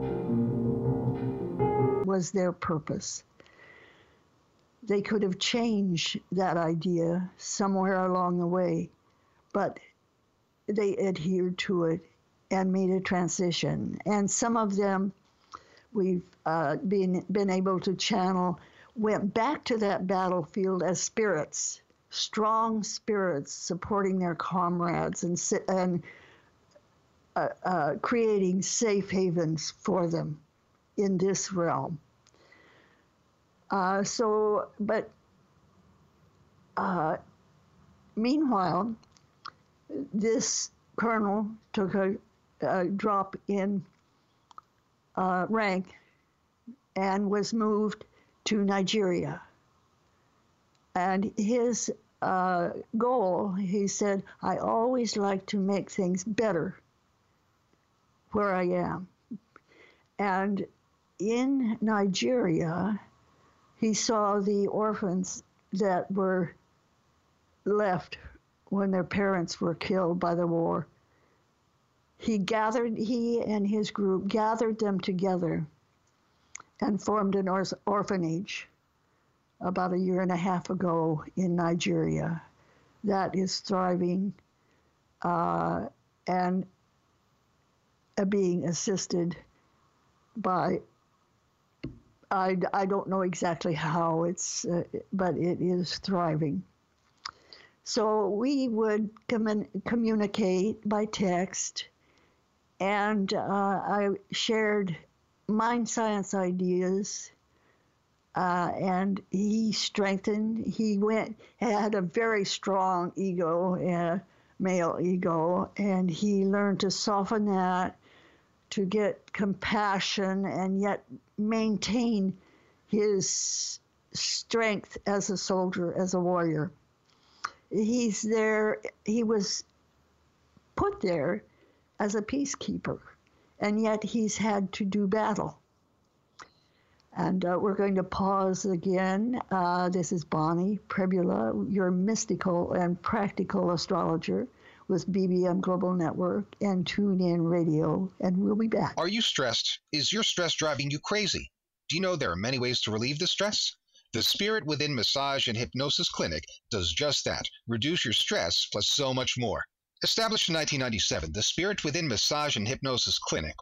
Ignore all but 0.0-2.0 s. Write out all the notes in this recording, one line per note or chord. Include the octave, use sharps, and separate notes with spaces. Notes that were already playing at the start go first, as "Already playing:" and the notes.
Already playing: C2
F3
A#2
C2
C2
C2
C2
C3
F3
C2 G#4
C3